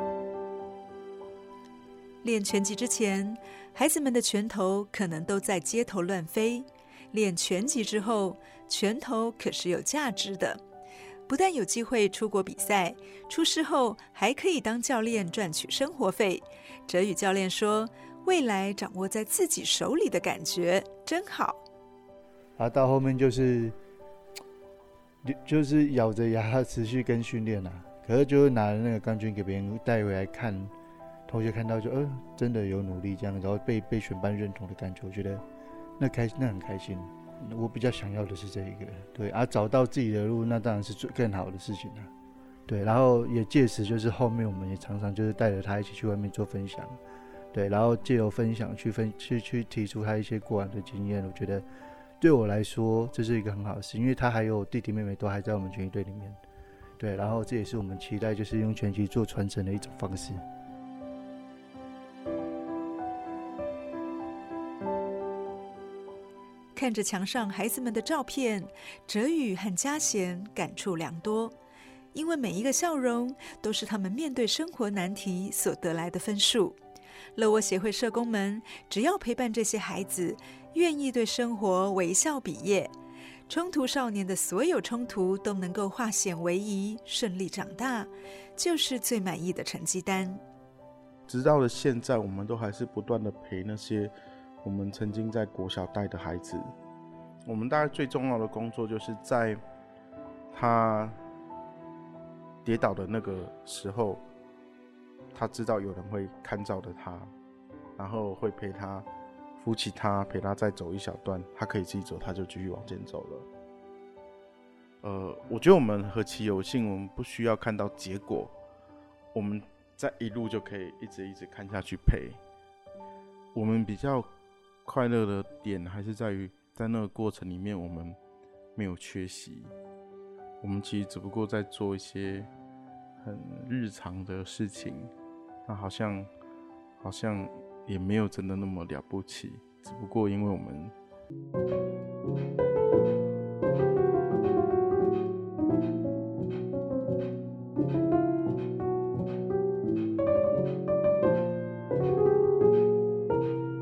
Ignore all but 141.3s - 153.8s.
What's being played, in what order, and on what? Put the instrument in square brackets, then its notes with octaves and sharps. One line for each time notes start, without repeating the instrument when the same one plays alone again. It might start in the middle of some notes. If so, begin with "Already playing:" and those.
Already playing: [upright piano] C#3 E3
B2 F#3 C5
C#5
C#3 F3
B4
A4
A#2 F3 B4
F3 C5
C#3
G4
F#4
F4
A2 F#3 G4
F#4
F4
F#4
G4
A2 F#3 F#4
D#4
A#2 F3 E4
C#4
B2 F#3
C#4
C4
B2 F#3 C#4
C#3 F3 D4
E4
F4
B2 F#3
F#4
B2 F#3
G4
A2 E3
C#5
D5
C#5
D5
C#3 F#3
D5
D5
A#2 F3 C5
C#3 F3 B4
F#4
G4
G#4
G4
G4
A#2 F#3 G#4
C3 E3 A#4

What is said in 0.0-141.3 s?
练拳击之前，孩子们的拳头可能都在街头乱飞。练拳击之后，拳头可是有价值的，不但有机会出国比赛，出师后还可以当教练赚取生活费。哲宇教练说：“未来掌握在自己手里的感觉真好。”啊，到后面就是，就是咬着牙持续跟训练啊，可是就会拿那个冠军给别人带回来看。同学看到就，呃，真的有努力这样，然后被被全班认同的感觉，我觉得那开那很开心。我比较想要的是这一个，对，啊、找到自己的路，那当然是最更好的事情了，对。然后也借此就是后面我们也常常就是带着他一起去外面做分享，对，然后借由分享去分去去提出他一些过往的经验，我觉得对我来说这是一个很好的事，因为他还有弟弟妹妹都还在我们拳击队里面，对，然后这也是我们期待就是用拳击做传承的一种方式。看着墙上孩子们的照片，哲宇和嘉贤感触良多，因为每一个笑容都是他们面对生活难题所得来的分数。乐窝协会社工们只要陪伴这些孩子，愿意对生活微笑毕业，冲突少年的所有冲突都能够化险为夷，顺利长大，就是最满意的成绩单。直到了现在，我们都还是不断的陪那些。我们曾经在国小带的孩子，我们大概最重要的工作就是在他跌倒的那个时候，他知道有人会看照着他，然后会陪他扶起他，陪他再走一小段，他可以自己走，他就继续往前走了。呃，我觉得我们何其有幸，我们不需要看到结果，我们在一路就可以一直一直看下去陪。我们比较。快乐的点还是在于，在那个过程里面，我们没有缺席。我们其实只不过在做一些很日常的事情，那好像好像也没有真的那么了不起。只不过因为我们